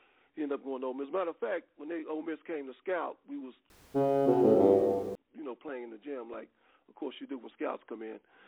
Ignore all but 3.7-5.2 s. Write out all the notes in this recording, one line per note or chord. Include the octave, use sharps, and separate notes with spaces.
C#3
B2
A2
F#2
G2